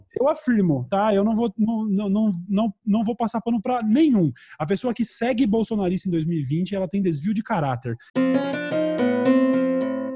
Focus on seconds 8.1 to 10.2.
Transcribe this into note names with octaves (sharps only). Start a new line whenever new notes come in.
F3 C4
C#4
F3
D4
F3 D#4
A2 B3
A2 C4
F3
A2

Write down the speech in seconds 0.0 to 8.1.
eu afirmo, tá? Eu não vou não, não, não, não vou passar pano para nenhum. A pessoa que segue bolsonarista em 2020, ela tem desvio de caráter.